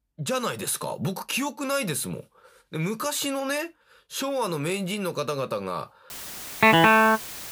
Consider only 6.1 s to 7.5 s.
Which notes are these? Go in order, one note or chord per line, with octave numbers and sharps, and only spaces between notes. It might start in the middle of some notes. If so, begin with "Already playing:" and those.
A3
E3
A3